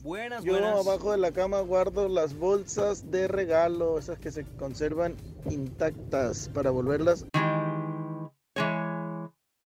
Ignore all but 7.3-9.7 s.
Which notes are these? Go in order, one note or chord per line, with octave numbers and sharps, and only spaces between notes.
D#3 E3 G#3 G4
E3 G#3 C#5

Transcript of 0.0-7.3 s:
Buenas, Yo buenas. abajo de la cama guardo las bolsas de regalo, esas que se conservan intactas para volverlas